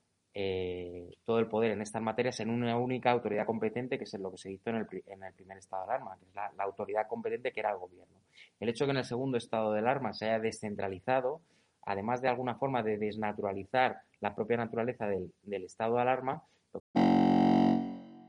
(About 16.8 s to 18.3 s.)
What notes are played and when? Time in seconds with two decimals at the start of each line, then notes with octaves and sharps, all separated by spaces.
16.95 F#1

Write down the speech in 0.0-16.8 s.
eh, todo el poder en estas materias en una única autoridad competente, que es lo que se hizo en el, en el primer estado de alarma, que es la, autoridad competente que era el gobierno. El hecho de que en el segundo estado de alarma se haya descentralizado, además de alguna forma de desnaturalizar la propia naturaleza del, del estado de alarma, lo